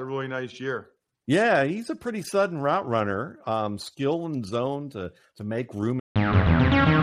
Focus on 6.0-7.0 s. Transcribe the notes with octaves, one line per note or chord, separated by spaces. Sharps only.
G#2
F#2
E2
C3
C#4
D#3